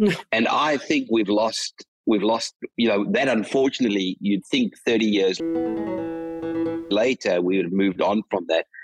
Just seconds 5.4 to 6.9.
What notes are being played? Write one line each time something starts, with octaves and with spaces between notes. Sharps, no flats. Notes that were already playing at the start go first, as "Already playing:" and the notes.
Already playing: E3
B3
A3
G#3
F#3
E3
E3
E3
E3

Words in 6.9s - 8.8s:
later we would have moved on from that.